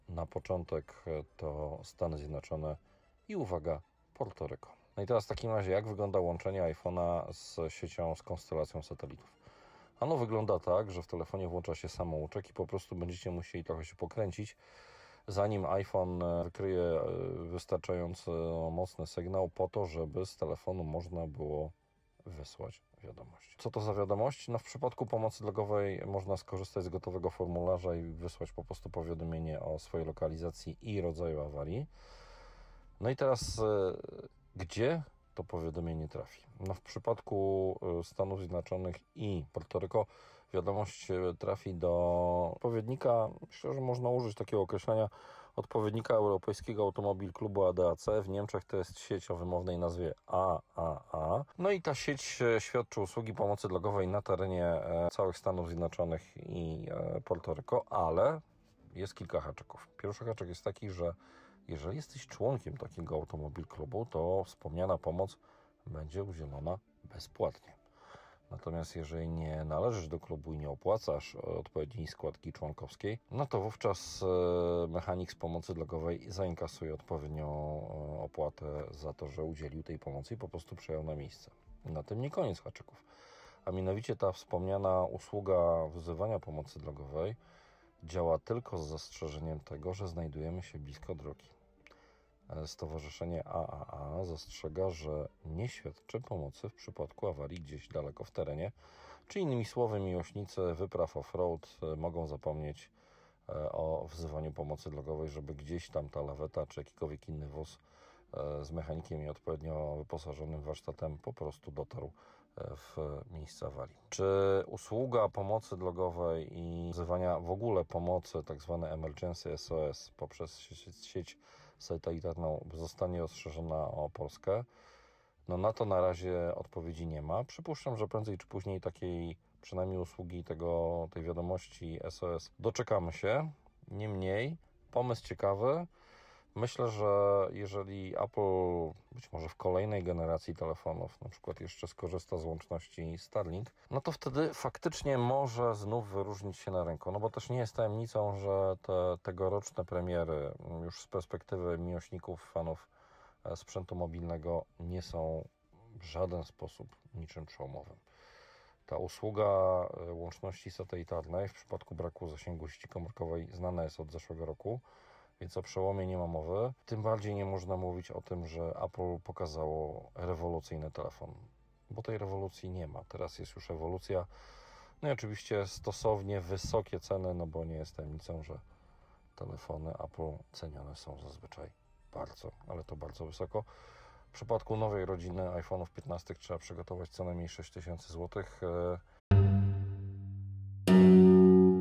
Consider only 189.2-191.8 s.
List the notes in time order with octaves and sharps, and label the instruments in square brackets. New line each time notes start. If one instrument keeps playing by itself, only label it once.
[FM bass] G2
[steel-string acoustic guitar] F#2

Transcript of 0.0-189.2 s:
Na początek e, to Stany Zjednoczone i uwaga, Porto Rico. No i teraz w takim razie, jak wygląda łączenie iPhone'a z siecią, z konstelacją satelitów? Ano wygląda tak, że w telefonie włącza się samouczek i po prostu będziecie musieli trochę się pokręcić, zanim iPhone e, wykryje wystarczająco mocny sygnał po to, żeby z telefonu można było wysłać wiadomość. Co to za wiadomość? No w przypadku pomocy drogowej można skorzystać z gotowego formularza i wysłać po prostu powiadomienie o swojej lokalizacji i rodzaju awarii. No i teraz e, gdzie to powiadomienie trafi? No w przypadku e, Stanów Zjednoczonych i Porto Rico wiadomość e, trafi do odpowiednika, myślę, że można użyć takiego określenia, odpowiednika europejskiego Automobil Klubu ADAC. W Niemczech to jest sieć o wymownej nazwie AAA. No i ta sieć e, świadczy usługi pomocy drogowej na terenie e, całych Stanów Zjednoczonych i e, Porto Rico, ale jest kilka haczyków. Pierwszy haczyk jest taki, że jeżeli jesteś członkiem takiego Automobil Klubu, to wspomniana pomoc będzie udzielona bezpłatnie. Natomiast jeżeli nie należysz do klubu i nie opłacasz odpowiedniej składki członkowskiej, no to wówczas e, mechanik z pomocy drogowej zainkasuje odpowiednią e, opłatę za to, że udzielił tej pomocy i po prostu przejął na miejsce. Na tym nie koniec haczyków. A mianowicie ta wspomniana usługa wzywania pomocy drogowej działa tylko z zastrzeżeniem tego, że znajdujemy się blisko drogi. E, Stowarzyszenie AAA zastrzega, że nie świadczy pomocy w przypadku awarii gdzieś daleko w terenie, czy innymi słowy, miłośnicy wypraw off-road e, mogą zapomnieć e, o wzywaniu pomocy drogowej, żeby gdzieś tam ta laweta czy jakikolwiek inny wóz z mechanikiem i odpowiednio wyposażonym warsztatem po prostu dotarł w miejsce awarii. Czy usługa pomocy drogowej i wzywania w ogóle pomocy, tak zwane emergency SOS, poprzez sieć satelitarną zostanie rozszerzona o Polskę? No na to na razie odpowiedzi nie ma. Przypuszczam, że prędzej czy później takiej przynajmniej usługi tego, tej wiadomości SOS doczekamy się. Niemniej pomysł ciekawy. Myślę, że jeżeli Apple być może w kolejnej generacji telefonów na przykład jeszcze skorzysta z łączności Starlink, no to wtedy faktycznie może znów wyróżnić się na rynku. No bo też nie jest tajemnicą, że te tegoroczne premiery już z perspektywy miłośników, fanów e, sprzętu mobilnego nie są w żaden sposób niczym przełomowym. Ta usługa e, łączności satelitarnej w przypadku braku zasięgu sieci komórkowej znana jest od zeszłego roku, więc o przełomie nie ma mowy. Tym bardziej nie można mówić o tym, że Apple pokazało rewolucyjny telefon, bo tej rewolucji nie ma. Teraz jest już ewolucja. No i oczywiście stosownie wysokie ceny, no bo nie jest tajemnicą, że telefony Apple cenione są zazwyczaj bardzo, ale to bardzo wysoko. W przypadku nowej rodziny iPhone'ów 15 trzeba przygotować co najmniej 6000 zł. E,